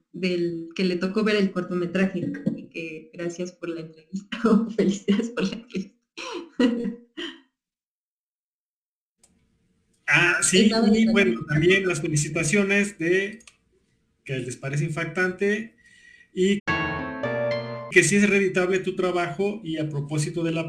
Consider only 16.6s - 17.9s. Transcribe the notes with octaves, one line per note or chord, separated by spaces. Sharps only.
F1 D#2 E3 A3 C#5
C4
B2 A#3 D5
C6